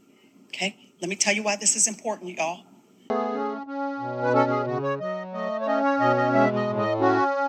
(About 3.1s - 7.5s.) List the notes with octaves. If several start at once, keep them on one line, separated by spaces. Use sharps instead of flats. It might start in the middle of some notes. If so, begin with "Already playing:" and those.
Already playing: A3 B3 G#4
C#4
C#4
B2
B4
C#4 A4
G#4
C#3 F#4
C#5
F#3 D#5
A3 D#5
C#5
C#4 D#5
C#5
B2 D#5
D#5
G#3 E5
D#5
A2
D#5
C#4 F#4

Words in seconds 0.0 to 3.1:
Okay? Let me tell you why this is important, y'all.